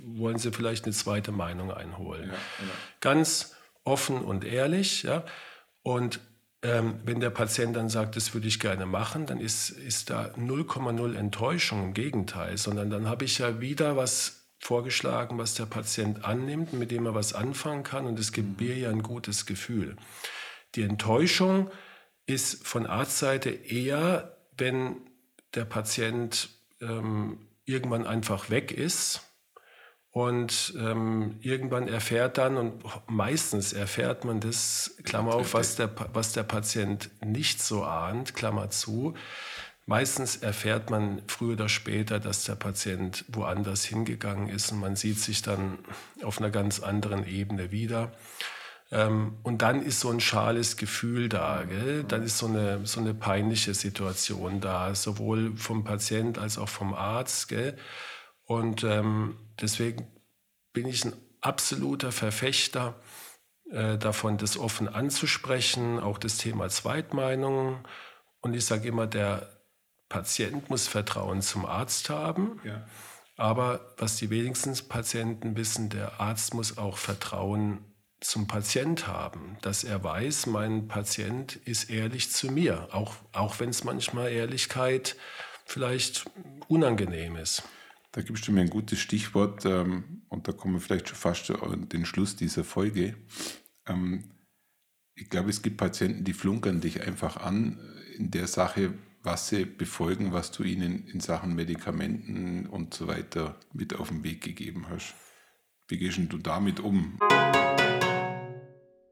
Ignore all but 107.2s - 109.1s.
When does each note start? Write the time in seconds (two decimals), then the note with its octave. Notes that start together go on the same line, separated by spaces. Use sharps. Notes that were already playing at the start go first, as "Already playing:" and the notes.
Already playing: G#3 F#4 G#4
107.30 C#3 B4
107.53 C#3 C#5
107.78 B2 B4
108.01 F#3 C#5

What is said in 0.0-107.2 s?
Wollen Sie vielleicht eine zweite Meinung einholen? Ja, genau. Ganz offen und ehrlich. Ja? Und ähm, wenn der Patient dann sagt, das würde ich gerne machen, dann ist, ist da 0,0 Enttäuschung im Gegenteil, sondern dann habe ich ja wieder was vorgeschlagen, was der Patient annimmt, mit dem er was anfangen kann und es gibt mhm. mir ja ein gutes Gefühl. Die Enttäuschung ist von Arztseite eher, wenn der Patient ähm, irgendwann einfach weg ist und ähm, irgendwann erfährt dann, und meistens erfährt man das, Klammer auf, was der, was der Patient nicht so ahnt, Klammer zu, Meistens erfährt man früher oder später, dass der Patient woanders hingegangen ist und man sieht sich dann auf einer ganz anderen Ebene wieder. Ähm, und dann ist so ein schales Gefühl da. Gell? Dann ist so eine, so eine peinliche Situation da, sowohl vom Patient als auch vom Arzt. Gell? Und ähm, deswegen bin ich ein absoluter Verfechter äh, davon, das offen anzusprechen, auch das Thema Zweitmeinung. Und ich sage immer, der Patient muss Vertrauen zum Arzt haben. Ja. Aber was die wenigsten Patienten wissen, der Arzt muss auch Vertrauen zum Patient haben, dass er weiß, mein Patient ist ehrlich zu mir, auch, auch wenn es manchmal Ehrlichkeit vielleicht unangenehm ist. Da gibst du mir ein gutes Stichwort ähm, und da kommen wir vielleicht schon fast an den Schluss dieser Folge. Ähm, ich glaube, es gibt Patienten, die flunkern dich einfach an in der Sache, was sie befolgen, was du ihnen in Sachen Medikamenten und so weiter mit auf den Weg gegeben hast. Wie gehst du damit um?